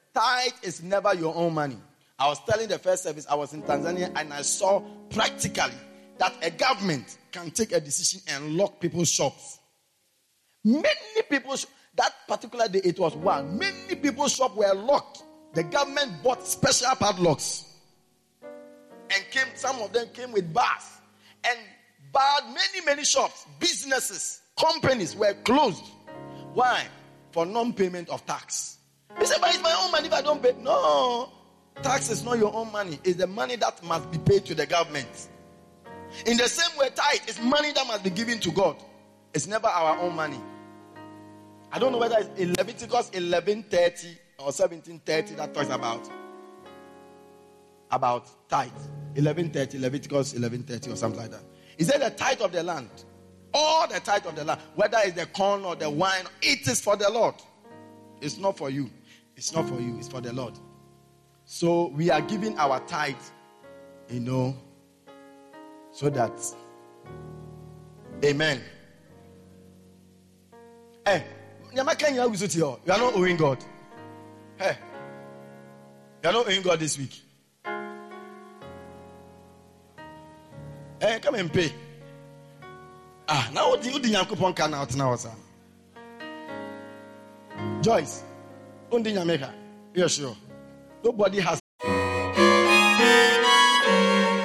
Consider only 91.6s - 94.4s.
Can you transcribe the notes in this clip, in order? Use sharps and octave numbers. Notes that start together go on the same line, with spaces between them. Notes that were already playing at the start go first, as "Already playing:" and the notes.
F#2 B4 D#5
G#3 F4 B4 C#5 D5
G#5 A#5 D#6
B3 A#4 G6 A6
B5 C#6 G#6
G3 A#4 C5 C#5